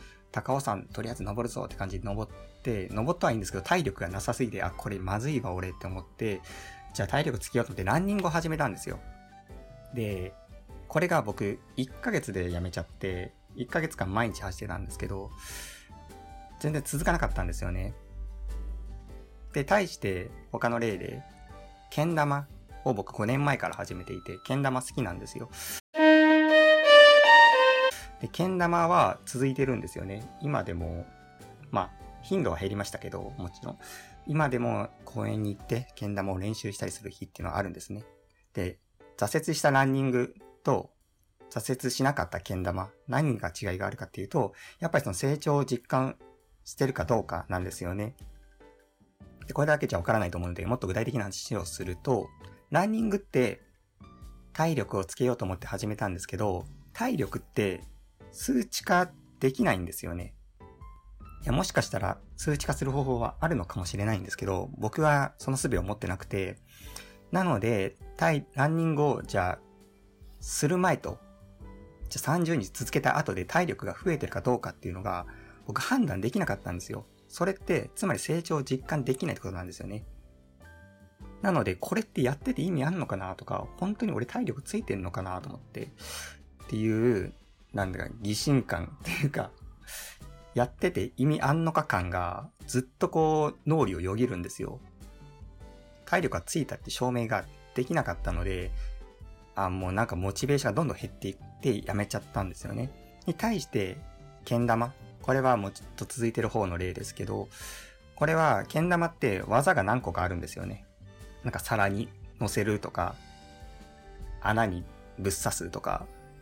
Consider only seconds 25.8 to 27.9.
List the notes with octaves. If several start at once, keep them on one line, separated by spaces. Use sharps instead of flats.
D#4
D#5
D5
A#5
C5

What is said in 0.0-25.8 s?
高尾山とりあえず登るぞって感じで登って、登ったはいいんですけど体力がなさすぎて、あ、これまずいわ俺って思って、じゃあ体力つけようと思ってランニングを始めたんですよ。で、これが僕1ヶ月でやめちゃって、1ヶ月間毎日走ってたんですけど、全然続かなかったんですよね。で、対して他の例で、けん玉 を僕5年前から始めていて、けん玉好きなんですよ。